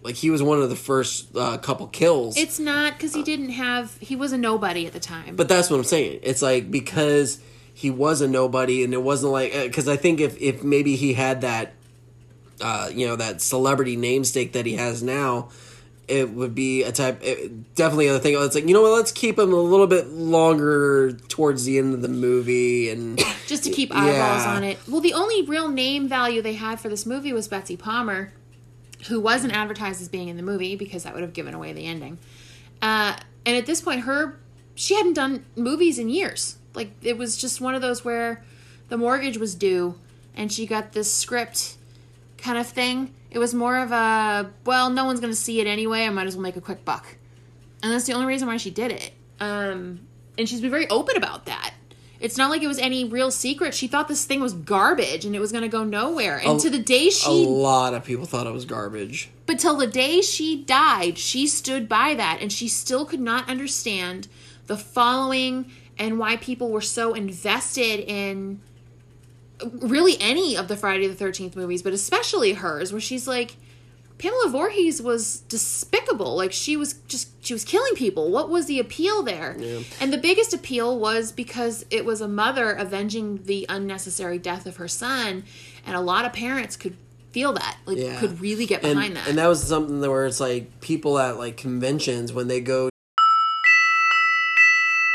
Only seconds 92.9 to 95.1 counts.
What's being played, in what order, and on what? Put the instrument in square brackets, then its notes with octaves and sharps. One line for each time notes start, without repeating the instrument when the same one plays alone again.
[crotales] E6
B6 E7
E6
B6 E7